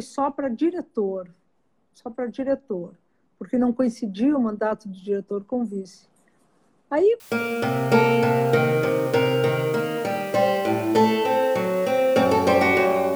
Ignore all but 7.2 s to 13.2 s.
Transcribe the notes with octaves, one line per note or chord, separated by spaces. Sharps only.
A#3
C3
A#3 A4
C3
D#3
C3
C3 A#4
D#3
A#3
G3
G3 C5
A2
A3 A4
C4
F#3
C4
F#2 C4
A4
G3 C5
F#4
F#2